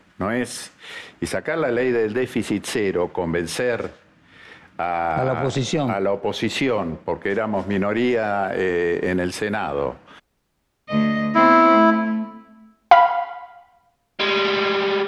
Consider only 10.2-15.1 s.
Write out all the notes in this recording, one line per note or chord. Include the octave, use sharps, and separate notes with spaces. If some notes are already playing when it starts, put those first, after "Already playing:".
D2 D#5
B3 C4 E4
A3
F5 B5
G3 G#3